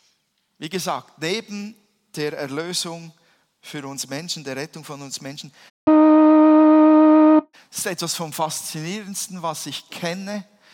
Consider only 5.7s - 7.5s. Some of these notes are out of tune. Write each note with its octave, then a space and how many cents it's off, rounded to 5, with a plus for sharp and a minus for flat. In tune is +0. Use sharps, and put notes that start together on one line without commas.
D#4 -10